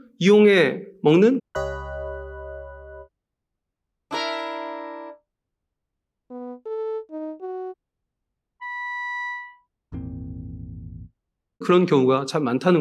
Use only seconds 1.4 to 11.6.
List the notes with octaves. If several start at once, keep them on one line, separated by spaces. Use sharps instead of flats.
C#2 G4 C#5 D#5 B5 F#6
D4 E4 A#4
B3
A4
D#4
F#4
B5
G#1 E2 A#2 C4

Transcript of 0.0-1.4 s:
이용해 먹는